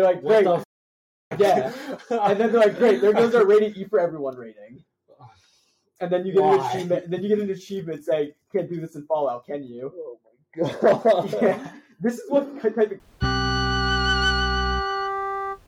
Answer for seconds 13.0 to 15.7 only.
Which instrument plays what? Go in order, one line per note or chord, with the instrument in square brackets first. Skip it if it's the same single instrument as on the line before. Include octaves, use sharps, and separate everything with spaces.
[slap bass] B1 C4 [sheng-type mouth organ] G4 [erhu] F#6